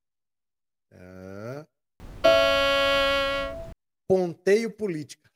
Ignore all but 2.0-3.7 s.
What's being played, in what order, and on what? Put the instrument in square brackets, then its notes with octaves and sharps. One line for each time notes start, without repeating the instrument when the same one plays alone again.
[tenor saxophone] C#4 [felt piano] E5